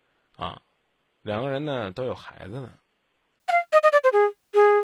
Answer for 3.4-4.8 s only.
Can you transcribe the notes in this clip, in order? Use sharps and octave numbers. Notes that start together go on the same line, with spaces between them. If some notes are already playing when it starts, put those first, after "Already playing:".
F#5
F5
D#5
D#5
D5
C5
G#4
G#4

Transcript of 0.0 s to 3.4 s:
啊，两个人呢都有孩子呢。